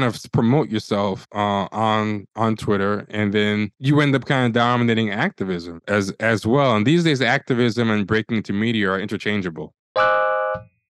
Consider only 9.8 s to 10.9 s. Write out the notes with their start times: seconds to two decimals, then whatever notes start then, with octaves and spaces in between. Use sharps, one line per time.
9.96 C5 D#5 G#5 D6 E6 F#6